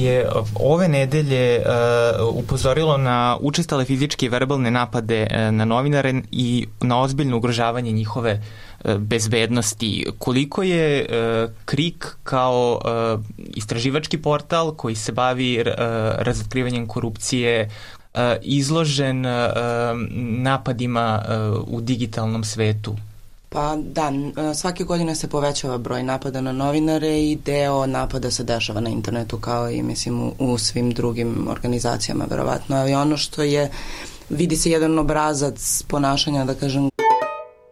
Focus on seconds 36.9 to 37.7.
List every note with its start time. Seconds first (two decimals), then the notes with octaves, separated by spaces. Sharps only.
36.99 A4
37.10 B4
37.21 D#5